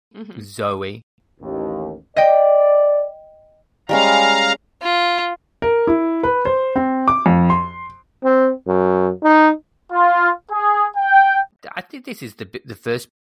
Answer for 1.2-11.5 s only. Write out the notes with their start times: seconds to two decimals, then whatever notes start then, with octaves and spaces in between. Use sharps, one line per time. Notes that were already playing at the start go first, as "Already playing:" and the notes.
1.40 A1 D#2
2.16 D5 D#5 G5
3.89 G3 G#3 C#4 F5 A#5
4.82 F4
5.62 A#4
5.87 E4
6.23 B4
6.45 C5
6.76 C4
7.08 D6
7.26 F2
7.50 C6
8.24 C4
8.67 F#2
9.23 D#4
9.93 F4
10.51 G#4
10.97 G5